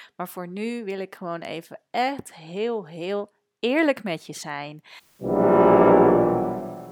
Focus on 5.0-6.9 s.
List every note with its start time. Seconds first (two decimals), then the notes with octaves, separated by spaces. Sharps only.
5.22 A#1 B2 E3 F#3 G3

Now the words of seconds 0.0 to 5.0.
Maar voor nu wil ik gewoon even echt heel, heel eerlijk met je zijn.